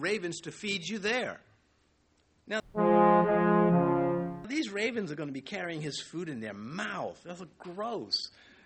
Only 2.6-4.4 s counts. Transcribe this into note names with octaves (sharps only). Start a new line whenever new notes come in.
F3 G#3
F3 G#3
C#3 F3